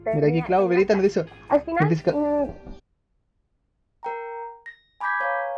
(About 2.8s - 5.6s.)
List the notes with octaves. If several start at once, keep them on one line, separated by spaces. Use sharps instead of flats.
A#4 G5 A#5
A#6
G#5 B5 D6 G6 G#6 B6
B4 C#5 F5 G#5 A#5